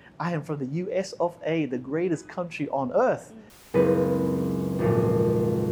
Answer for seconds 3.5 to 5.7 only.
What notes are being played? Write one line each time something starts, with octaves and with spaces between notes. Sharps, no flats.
F#1 C#2 C4 B4 D#7
G#1 F2 A#2